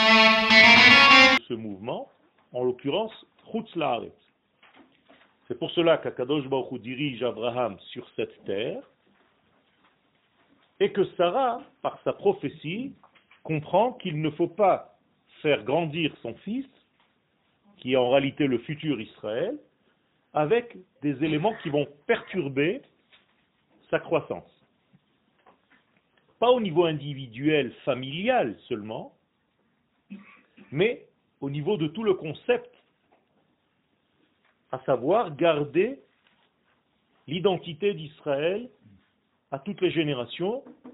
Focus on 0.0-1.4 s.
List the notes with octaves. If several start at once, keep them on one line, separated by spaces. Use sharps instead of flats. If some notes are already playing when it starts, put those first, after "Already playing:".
Already playing: A3
A3
A#3
B3
C#4
C4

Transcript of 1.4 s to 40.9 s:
ce mouvement, en l'occurrence Chutz C'est pour cela qu'Akadosh Baruch dirige Abraham sur cette terre, et que Sarah, par sa prophétie, comprend qu'il ne faut pas faire grandir son fils, qui est en réalité le futur Israël, avec des éléments qui vont perturber sa croissance. Pas au niveau individuel, familial seulement, mais au niveau de tout le concept, à savoir garder l'identité d'Israël à toutes les générations